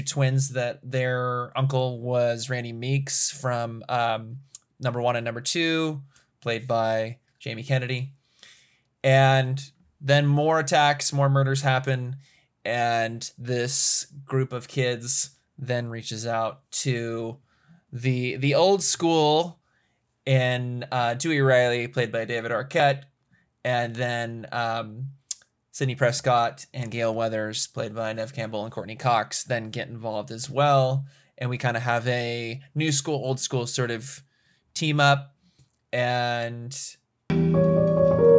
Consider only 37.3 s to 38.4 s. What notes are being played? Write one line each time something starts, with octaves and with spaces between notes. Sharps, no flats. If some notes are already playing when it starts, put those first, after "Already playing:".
Already playing: E2 E3 G3
C#5
D5
C#5
C#5
A#4